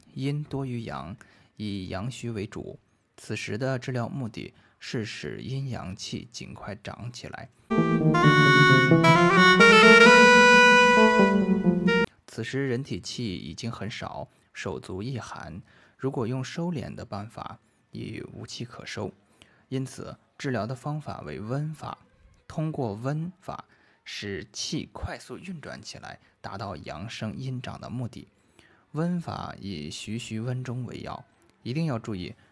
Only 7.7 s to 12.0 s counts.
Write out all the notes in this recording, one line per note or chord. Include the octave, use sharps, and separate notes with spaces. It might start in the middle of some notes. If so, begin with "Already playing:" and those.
Already playing: A3 A#3 G4
E3
D#3
F4
D3 F#4
C#3
C3
E3
E4
F3 F4
G4
F#3 F#4
G#3 A#4
A4
A3 A#4
A#4
A#3 B4
A3
G3
F#3
F3
A#4